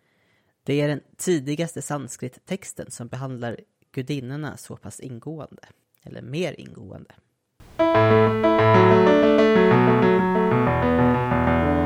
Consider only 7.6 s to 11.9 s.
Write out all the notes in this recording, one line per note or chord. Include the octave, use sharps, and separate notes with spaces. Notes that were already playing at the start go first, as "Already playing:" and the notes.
E4
A2
A3
A3
E4
A2
F#3
A3
D4
A3
A3
F#3
B2
A3
F#3
F#3
A3
B2
E2
B3
B2
B2
E2
E2
D3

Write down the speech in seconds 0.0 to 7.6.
Det är den tidigaste sanskrit-texten som behandlar gudinnorna så pass ingående, eller mer ingående.